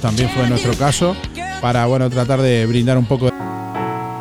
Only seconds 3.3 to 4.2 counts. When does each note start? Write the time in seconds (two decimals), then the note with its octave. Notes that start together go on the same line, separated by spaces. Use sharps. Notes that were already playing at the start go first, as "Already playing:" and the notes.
Already playing: C#4 F#4
3.39 A2 F#3
3.75 B2 F#3 E4 A4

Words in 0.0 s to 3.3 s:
también fue nuestro caso, para, bueno, tratar de brindar un poco